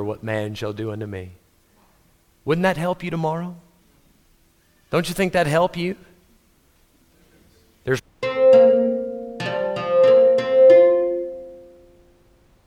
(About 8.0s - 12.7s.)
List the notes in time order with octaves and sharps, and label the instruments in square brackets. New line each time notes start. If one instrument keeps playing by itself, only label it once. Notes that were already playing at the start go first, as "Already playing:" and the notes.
[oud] C4
A#3
F3
G3
F3
C4
A#3
C4
F4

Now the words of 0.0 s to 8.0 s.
what man shall do unto me. Wouldn't that help you tomorrow? Don't you think that help you? There's